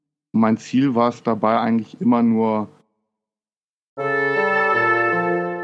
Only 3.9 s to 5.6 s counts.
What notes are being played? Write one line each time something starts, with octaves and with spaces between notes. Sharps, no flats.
C#3 A4
G3
A#2
F3